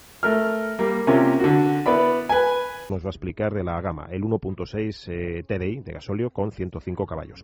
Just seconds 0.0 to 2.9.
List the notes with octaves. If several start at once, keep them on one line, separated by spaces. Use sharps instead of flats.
A3 A#4 F6
G3 A#3
C3 A#3 C#4 F4 G4
D3 F#4
B3 E4 D5 B5
B4 G#5